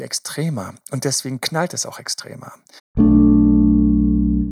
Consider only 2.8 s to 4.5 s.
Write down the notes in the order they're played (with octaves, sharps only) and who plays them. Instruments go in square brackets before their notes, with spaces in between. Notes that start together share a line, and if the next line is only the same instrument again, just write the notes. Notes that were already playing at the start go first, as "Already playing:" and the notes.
[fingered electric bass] B1 A3 D4